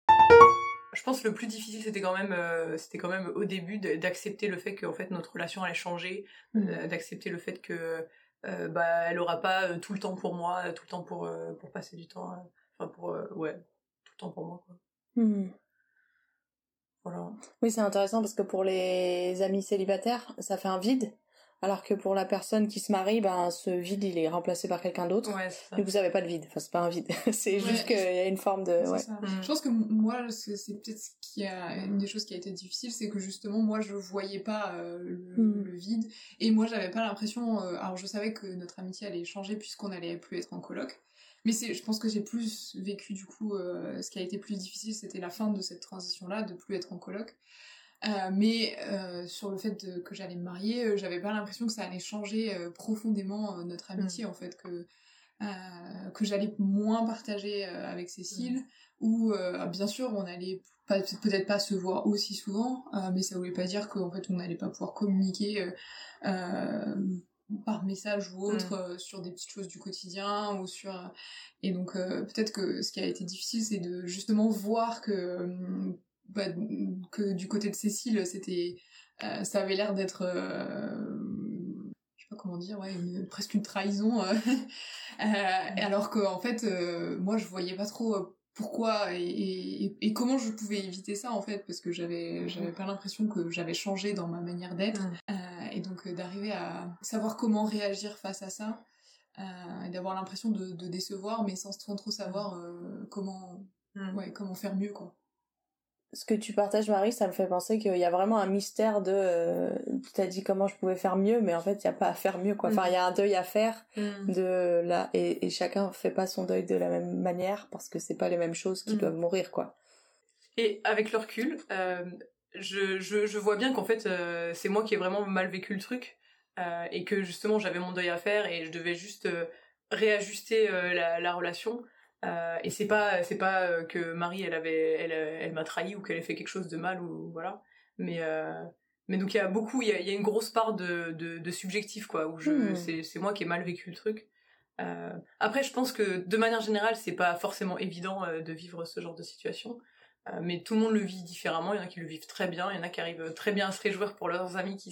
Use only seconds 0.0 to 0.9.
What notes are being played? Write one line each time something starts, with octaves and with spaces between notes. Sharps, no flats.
A5
A5
A#4
C#6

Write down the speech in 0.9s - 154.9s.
Je pense que le plus difficile c'était quand même, euh, c'était quand même au début d'accepter le fait qu'en fait notre relation allait changer, Mm. euh, d'accepter le fait que euh, bah elle aura pas euh, tout le temps pour moi, tout le temps pour euh, pour passer du temps, euh, enfin pour euh, ouais, tout le temps pour moi quoi. Hmm. Voilà. Oui, c'est intéressant parce que pour les amis célibataires, ça fait un vide, alors que pour la personne qui se marie, ben ce vide il est remplacé par quelqu'un d'autre. Ouais, ça. Du coup, vous avez pas de vide. Enfin, c'est pas un vide. c'est Ouais. juste qu'il y a une forme de. C'est Ouais. ça. Mm. Je pense que moi, c'est peut-être ce qui a une des choses qui a été difficile, c'est que justement moi je voyais pas euh, le, Mm. le vide et moi j'avais pas l'impression. euh, alors je savais que notre amitié allait changer puisqu'on allait plus être en coloc, mais je pense que j'ai plus vécu du coup euh, ce qui a été plus difficile, c'était la fin de cette transition là, de plus être en coloc. Euh, mais euh, sur le fait de- que j'allais me marier, j'avais pas l'impression que ça allait changer profondément notre amitié en fait, que que j'allais moins partager avec Cécile, ou euh, bien sûr on allait peut-être pas se voir aussi souvent, mais ça voulait pas dire qu'en fait on n'allait pas pouvoir communiquer par message ou autre euh, sur des petites choses du quotidien ou sur et donc euh, peut-être que ce qui a été difficile c'est de justement voir que euh, bah, que du côté de Cécile, c'était, ça avait l'air d'être je sais pas comment dire, ouais, presque une trahison. euh, alors que en fait, moi, je voyais pas trop pourquoi et, et, et, comment je pouvais éviter ça en fait parce que j'avais j'avais pas l'impression que j'avais changé dans ma manière d'être mm. Et donc euh, d'arriver à savoir comment réagir face à ça euh, et d'avoir l'impression de, de, décevoir mais sans trop trop savoir euh, comment mm. ouais comment faire mieux quoi ce que tu partages Marie, ça me fait penser qu'il y a vraiment un mystère de euh, tu as dit comment je pouvais faire mieux mais en fait il y a pas à faire mieux quoi. Enfin il y a un deuil à faire mm. de là et, et, chacun fait pas son deuil de la même manière parce que c'est pas les mêmes choses qui mm. doivent mourir quoi. Et avec le recul, euh, je, je, je, vois bien qu'en fait euh, c'est moi qui ai vraiment mal vécu le truc euh, et que justement j'avais mon deuil à faire et je devais juste euh, réajuster la, la relation. Et c'est pas c'est pas que Marie elle avait elle, elle m'a trahi ou qu'elle ait fait quelque chose de mal ou voilà. Mais mais donc il y a beaucoup il y a, y a, une grosse part de, de, de subjectif quoi où je mmh. c'est c'est moi qui ai mal vécu le truc. Après je pense que de manière générale c'est pas forcément évident de vivre ce genre de situation euh, mais tout le monde le vit différemment. Il y en a qui le vivent très bien. Il y en a qui arrivent très bien à se réjouir pour leurs amis qui